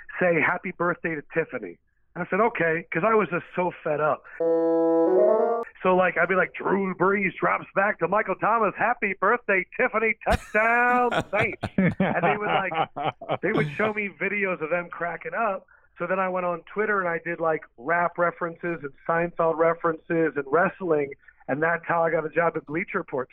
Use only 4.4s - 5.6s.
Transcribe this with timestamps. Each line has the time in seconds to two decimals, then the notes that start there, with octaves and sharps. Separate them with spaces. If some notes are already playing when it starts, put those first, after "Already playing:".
Already playing: E3
5.07 F#3
5.17 G#3
5.28 A3
5.39 A#3